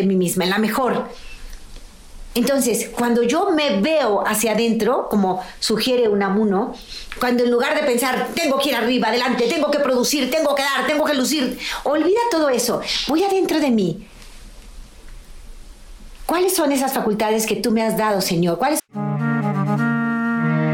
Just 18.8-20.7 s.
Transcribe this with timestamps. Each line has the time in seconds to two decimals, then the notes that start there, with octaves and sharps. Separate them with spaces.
18.94 D3 G#3
19.19 A#3
19.42 G#3
19.54 G3
19.66 G#3
19.77 A#3
20.38 D#3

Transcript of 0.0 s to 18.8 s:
mí misma, en la mejor. Entonces, cuando yo me veo hacia adentro, como sugiere un amuno, cuando en lugar de pensar, tengo que ir arriba, adelante, tengo que producir, tengo que dar, tengo que lucir, olvida todo eso, voy adentro de mí. ¿Cuáles son esas facultades que tú me has dado, Señor? ¿Cuáles